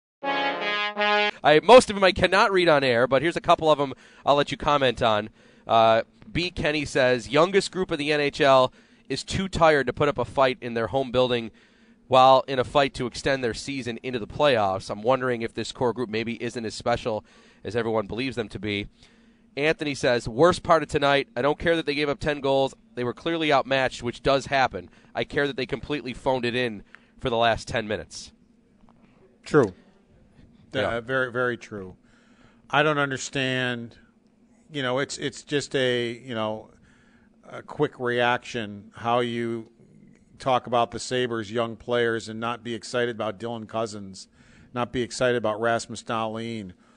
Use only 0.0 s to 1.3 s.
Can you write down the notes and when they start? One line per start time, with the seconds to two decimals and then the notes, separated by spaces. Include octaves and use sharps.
0.23 D3 F3 G#3 C#4
0.60 G#3
0.97 G#3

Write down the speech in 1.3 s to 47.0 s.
I most of them I cannot read on air, but here's a couple of them I'll let you comment on. Uh, B. Kenny says youngest group in the NHL is too tired to put up a fight in their home building while in a fight to extend their season into the playoffs. I'm wondering if this core group maybe isn't as special as everyone believes them to be. Anthony says, worst part of tonight, I don't care that they gave up 10 goals. They were clearly outmatched, which does happen. I care that they completely phoned it in for the last 10 minutes. True. Yeah. Uh, very, very true. I don't understand. You know, it's it's just a you know a quick reaction how you talk about the Sabres young players and not be excited about Dylan Cozens, not be excited about Rasmus Dahlin